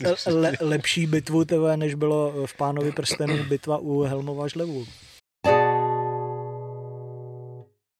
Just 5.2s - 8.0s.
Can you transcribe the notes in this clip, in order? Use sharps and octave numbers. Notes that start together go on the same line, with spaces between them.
B2 F#4 G#4 D5 A5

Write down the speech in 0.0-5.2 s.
le, lepší bitvu tebe, než bylo v Pánovi prstenů bitva u Helmova žlevu.